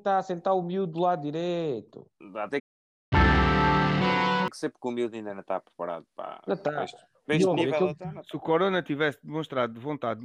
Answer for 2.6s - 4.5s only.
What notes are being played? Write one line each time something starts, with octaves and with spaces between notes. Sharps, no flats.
C2 F2 D3 F3 F#3 C4 G4 A4
F#3 B4